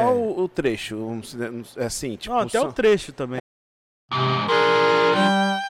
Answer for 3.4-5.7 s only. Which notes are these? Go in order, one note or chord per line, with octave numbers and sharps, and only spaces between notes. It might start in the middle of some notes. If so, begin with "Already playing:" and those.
E2 G#2 C3
F3 D4 G#4 A#4
G3 G5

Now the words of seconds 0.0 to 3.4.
o, o trecho. É assim, tipo. Não, até só- o trecho também.